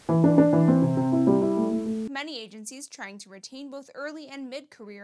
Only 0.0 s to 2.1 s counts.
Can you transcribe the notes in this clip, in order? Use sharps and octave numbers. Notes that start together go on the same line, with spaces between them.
E3
D4
D4
E3
C4
C3
C3
E4
G3
E4
A3
A3
A3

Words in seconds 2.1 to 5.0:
many agencies trying to retain both early and mid career